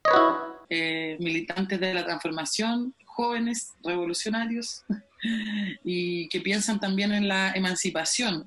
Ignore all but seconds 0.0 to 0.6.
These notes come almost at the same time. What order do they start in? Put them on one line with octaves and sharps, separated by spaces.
D#5 C#5 B4 F#4 E4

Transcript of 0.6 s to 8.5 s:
eh, militantes de la transformación, jóvenes, revolucionarios, y que piensan también en la emancipación.